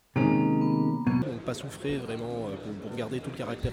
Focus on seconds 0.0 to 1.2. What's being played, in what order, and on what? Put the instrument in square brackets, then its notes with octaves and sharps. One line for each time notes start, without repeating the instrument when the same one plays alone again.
[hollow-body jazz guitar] C3 D#3 G#3 C#4 [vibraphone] A#3
[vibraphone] B3
[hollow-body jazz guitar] B2 F#3 [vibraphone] B3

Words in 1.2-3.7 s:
donc pas soufrées vraiment euh, pour, pour garder tout le caractère